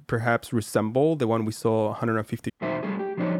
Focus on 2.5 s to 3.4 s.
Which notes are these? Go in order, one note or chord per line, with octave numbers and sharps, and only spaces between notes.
B1 E2 D#3 F#3 C5 E5
G3 A3 F4 G#4
G4
F3 F#3 D4 D#4 C#5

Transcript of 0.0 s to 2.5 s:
perhaps resemble the one we saw 150